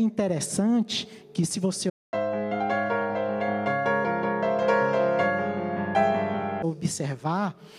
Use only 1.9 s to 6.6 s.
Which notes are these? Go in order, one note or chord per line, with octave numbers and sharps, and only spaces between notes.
G#2 C5 E5
G#3
G#2 F5
G5
G#2 C#5 F5
G#2 A#4 C#5
G#2
C5 E5
G#3
C#5 F5
G#2
C#3 C#5 F5
G#3 A#4 C#5
F3 A#4 C#5
G#3 A#4 C#5
F3 C5 E5
G#3 C5
A#4 C#5
C#3
C5 E5
F3
G2 C#5 F5
G#3
F3
G2
G#3 E5 G5
G2
G2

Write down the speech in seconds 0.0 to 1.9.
interessante que, se você